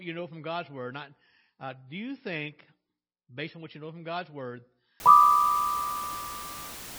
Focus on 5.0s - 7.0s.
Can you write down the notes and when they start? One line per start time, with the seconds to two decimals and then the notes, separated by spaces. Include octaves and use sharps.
5.06 B5 D6 D#6